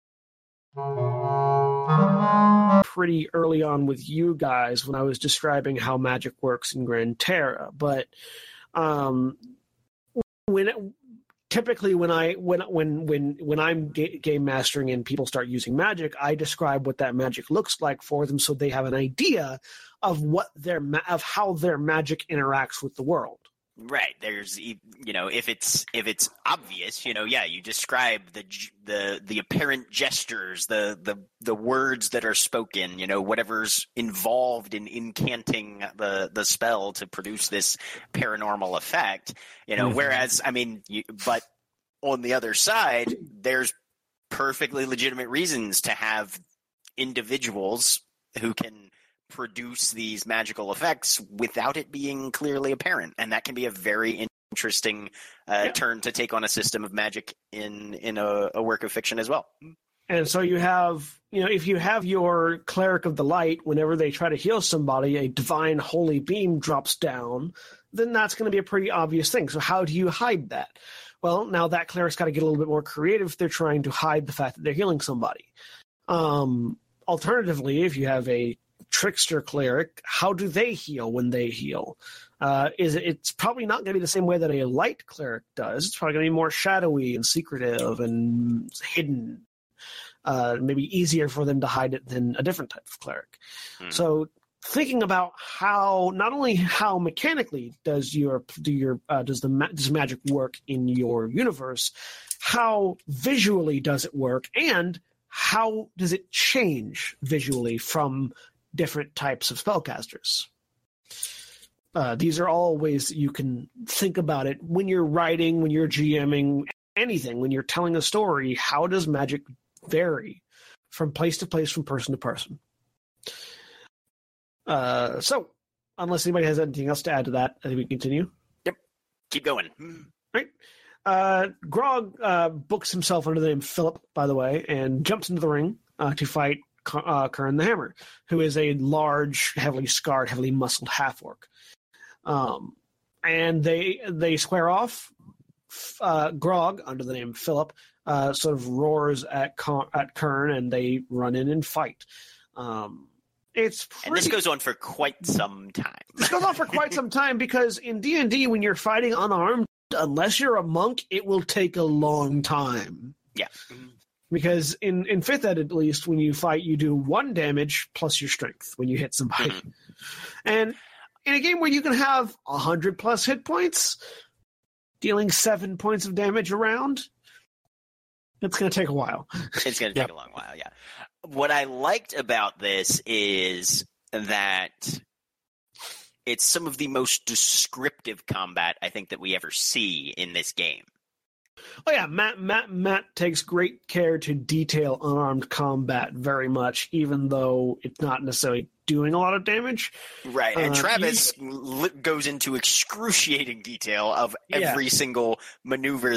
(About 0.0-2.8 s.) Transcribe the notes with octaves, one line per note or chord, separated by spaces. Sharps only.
C#3
B2
C#3
D#3
G3
G#3
G3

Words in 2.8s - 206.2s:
pretty early on with you guys when I was describing how magic works in Grand Terra. But um, when it, typically when I when when when when I'm ga- game mastering and people start using magic, I describe what that magic looks like for them, so they have an idea of what their ma- of how their magic interacts with the world. Right. There's, you know, if it's if it's obvious, you know, yeah, you describe the the the apparent gestures, the the the words that are spoken, you know, whatever's involved in incanting the the spell to produce this paranormal effect, you know. Mhm. Whereas, I mean, you, but on the other side, there's perfectly legitimate reasons to have individuals who can produce these magical effects without it being clearly apparent, and that can be a very interesting uh, Yeah. turn to take on a system of magic in in a, a work of fiction as well. And so you have, you know, if you have your cleric of the light, whenever they try to heal somebody, a divine holy beam drops down then that's going to be a pretty obvious thing. So how do you hide that? Well, now that cleric's got to get a little bit more creative. If they're trying to hide the fact that they're healing somebody. Um, alternatively, if you have a trickster cleric, how do they heal when they heal? Uh, is it, it's probably not going to be the same way that a light cleric does. It's probably going to be more shadowy and secretive and hidden. Uh, maybe easier for them to hide it than a different type of cleric. Hmm. So thinking about how not only how mechanically does your do your uh, does the ma- does magic work in your universe, how visually does it work, and how does it change visually from different types of spellcasters? Uh, these are all ways that you can think about it when you're writing, when you're GMing, anything, when you're telling a story. How does magic vary from place to place, from person to person? Uh, so, unless anybody has anything else to add to that, I think we can continue. Yep. Keep going. Uh, Grog uh, books himself under the name Philip, by the way, and jumps into the ring uh, to fight uh, Kern the Hammer, who is a large, heavily scarred, heavily muscled half orc. Um, and they they square off. Uh, Grog, under the name Philip, uh, sort of roars at Con- at Kern, and they run in and fight. Um, it's pretty And this goes on for quite some time. this goes on for quite some time because in D and D, when you're fighting unarmed, unless you're a monk, it will take a long time. Yeah. Because in in fifth ed, at least, when you fight, you do one damage plus your strength when you hit somebody, Mhm. and in a game where you can have hundred plus hit points, dealing seven points of damage around, it's going to take a while. It's going to take Yep. a long while, yeah. What I liked about this is that it's some of the most descriptive combat I think that we ever see in this game. Oh yeah, Matt Matt Matt takes great care to detail unarmed combat very much, even though it's not necessarily doing a lot of damage. Right, and Uh, Travis li- goes into excruciating detail of Yeah. every single maneuver